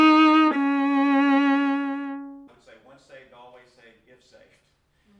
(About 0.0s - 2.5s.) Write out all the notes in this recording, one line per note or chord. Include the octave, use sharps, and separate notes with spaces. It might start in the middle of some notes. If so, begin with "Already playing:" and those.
Already playing: D#4
C#4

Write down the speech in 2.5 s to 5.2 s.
would say once saved, always saved, if saved.